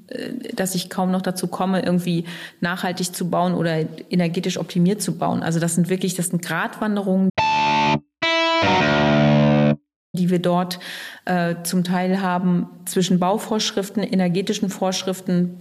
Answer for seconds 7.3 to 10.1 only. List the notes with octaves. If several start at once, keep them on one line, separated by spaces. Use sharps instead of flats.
D2 A5
E4
G2 F#3
D2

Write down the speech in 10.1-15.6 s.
die wir dort äh, zum Teil haben zwischen Bauvorschriften, energetischen Vorschriften.